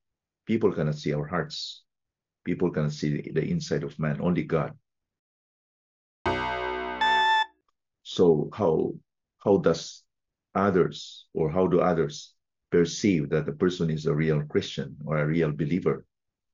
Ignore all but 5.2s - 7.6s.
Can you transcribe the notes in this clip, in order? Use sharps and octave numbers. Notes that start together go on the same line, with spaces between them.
B1
A5